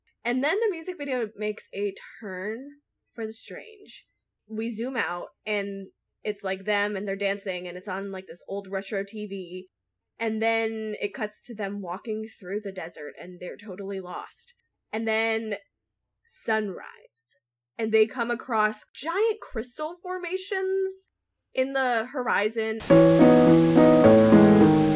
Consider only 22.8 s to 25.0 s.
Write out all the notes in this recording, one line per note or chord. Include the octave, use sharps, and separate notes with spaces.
E3 C#5
B3 D#4
E3
B3 D#4
A2 C#5
E3 G#3
D#3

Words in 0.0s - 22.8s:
And then the music video makes a turn for the strange. We zoom out and it's like them and they're dancing and it's on like this old retro TV. And then it cuts to them walking through the desert and they're totally lost. And then sunrise. And they come across giant crystal formations in the horizon